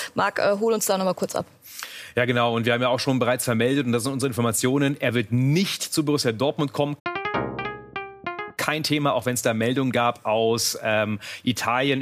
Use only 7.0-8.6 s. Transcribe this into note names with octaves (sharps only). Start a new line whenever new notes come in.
F4
G4
G#4
C2 A#2 G#3 D#4 A#4
G4
G#4
G4
F4
G#4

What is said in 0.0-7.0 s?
Marc, äh, hol uns da noch mal kurz ab. Ja, genau. Und wir haben ja auch schon bereits vermeldet, und das sind unsere Informationen, er wird nicht zu Borussia Dortmund kommen.